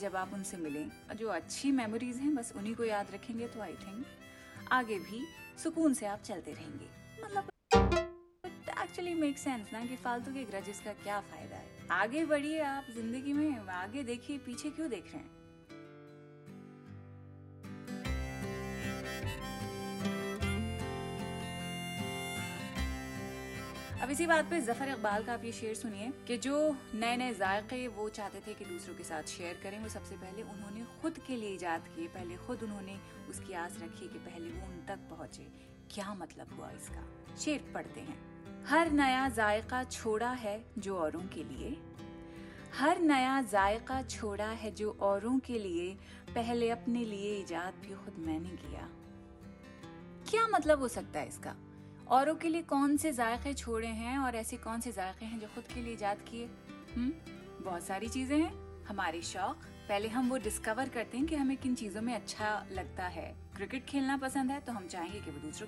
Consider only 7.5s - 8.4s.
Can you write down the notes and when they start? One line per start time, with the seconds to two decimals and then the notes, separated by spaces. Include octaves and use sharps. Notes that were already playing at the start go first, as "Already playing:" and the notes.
7.71 B1 F#2 G3 A#4 G5 D#7
7.92 F4 E5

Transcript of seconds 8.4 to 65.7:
इट एक्चुअली मेक सेंस ना कि फालतू के ग्रजेस का क्या फ़ायदा है? आगे बढ़िए आप ज़िंदगी में, आगे देखिए, पीछे क्यों देख रहे हैं? अब इसी बात पे ज़फ़र इकबाल का आप ये शेर सुनिए कि जो नए नए जायके वो चाहते थे कि दूसरों के साथ शेयर करें, वो सबसे पहले उन्होंने खुद के लिए ईजाद किए, पहले खुद उन्होंने उसकी आस रखी कि पहले वो उन तक पहुँचे। क्या मतलब हुआ इसका? शेर पढ़ते हैं। हर नया जायका छोड़ा है जो औरों के लिए। हर नया जायका छोड़ा है जो औरों के लिए। पहले अपने लिए ईजाद भी खुद मैंने किया। क्या मतलब हो सकता है इसका? औरों के लिए कौन से जायके छोड़े हैं और ऐसे कौन से जायके हैं जो खुद के लिए ईजाद किए? हम्म बहुत सारी चीज़ें हैं। हमारे शौक पहले हम वो डिस्कवर करते हैं कि हमें किन चीज़ों में अच्छा लगता है। क्रिकेट खेलना पसंद है तो हम चाहेंगे कि वो दूसरों